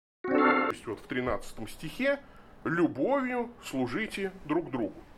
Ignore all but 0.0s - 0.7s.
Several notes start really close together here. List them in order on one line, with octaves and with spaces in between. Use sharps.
F#4 C4 D4 A4 F5